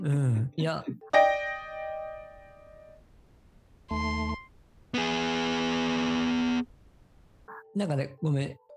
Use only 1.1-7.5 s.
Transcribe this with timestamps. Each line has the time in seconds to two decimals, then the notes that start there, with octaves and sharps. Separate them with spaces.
1.13 D5 D#5 G5 A#6 D7
3.91 D#2 A3 C6
4.94 B3 G#4